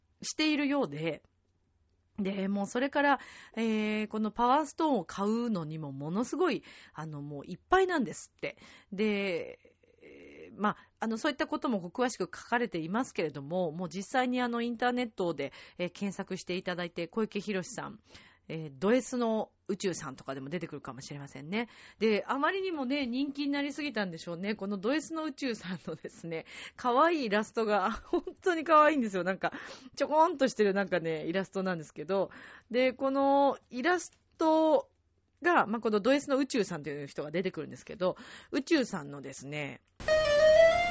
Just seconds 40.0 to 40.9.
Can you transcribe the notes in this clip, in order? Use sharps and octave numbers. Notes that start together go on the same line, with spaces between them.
D#5
D5
D#5
E5
F5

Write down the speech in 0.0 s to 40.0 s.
しているようで、で、もうそれから、えー、このパワーストーンを買うのにもものすごい、あの、もういっぱいなんですって。で、まあ、あの、そういったことも詳しく書かれていますけれども、もう実際にあの、インターネットで、えー、検索していただいて、小池博さん、えー、ド S の宇宙さんとかでも出てくるかもしれませんね。で、あまりにもね、人気になりすぎたんでしょうね。このド S の宇宙さんのですね、可愛いイラストが、本当に可愛いんですよ。なんか、ちょこんとしてるなんかね、イラストなんですけど、で、このイラスト が、まあ、このド S の宇宙さんという人が出てくるんですけど、宇宙さんのですね、